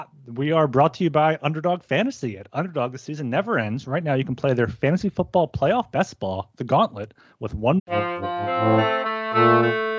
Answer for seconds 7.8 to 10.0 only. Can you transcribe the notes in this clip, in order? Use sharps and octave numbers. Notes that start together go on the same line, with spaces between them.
G#2 F3
G2 F3
G#2
C4
A2
A3
A3
A#2 A3
A3